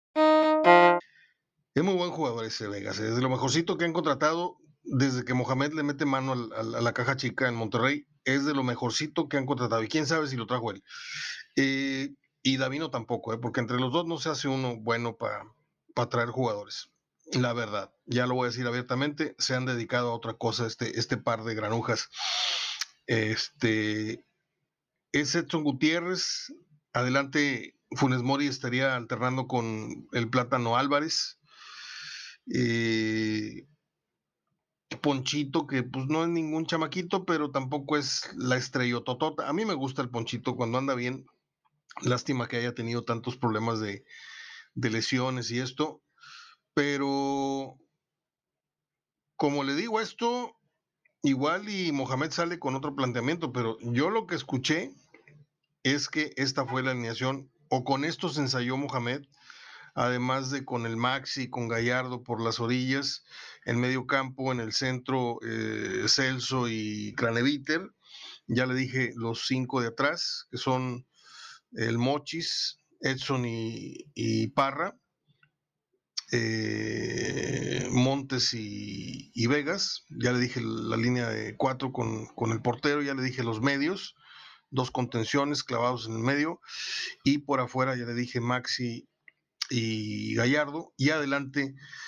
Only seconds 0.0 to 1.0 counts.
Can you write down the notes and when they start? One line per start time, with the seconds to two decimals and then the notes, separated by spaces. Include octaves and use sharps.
0.16 D#4
0.64 F3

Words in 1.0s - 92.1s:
Es muy buen jugador ese Vegas, es de lo mejorcito que han contratado desde que Mohamed le mete mano a, la caja chica en Monterrey. Es de lo mejorcito que han contratado y quién sabe si lo trajo él. Eh, y Davino tampoco, ¿eh? porque entre los dos no se hace uno bueno para traer jugadores. La verdad, ya lo voy a decir abiertamente, se han dedicado a otra cosa este, este par de granujas. Este es Edson Gutiérrez. Adelante, Funes Mori estaría alternando con el Plátano Álvarez. Eh, Ponchito, que pues no es ningún chamaquito, pero tampoco es la estrellototota. A mí me gusta el Ponchito cuando anda bien, Lástima que haya tenido tantos problemas de, lesiones y esto, pero como le digo esto, igual y Mohamed sale con otro planteamiento, pero yo lo que escuché es que esta fue la alineación, o con esto se ensayó Mohamed, además de con el Maxi, con Gallardo por las orillas, en medio campo, en el centro, eh, Celso y Craneviter. Ya le dije los cinco de atrás, que son el Mochis, Edson y, Parra, eh, Montes y, Vegas, ya le dije la línea de cuatro con, el portero, ya le dije los medios, dos contenciones clavados en el medio, y por afuera ya le dije Maxi y Gallardo, y adelante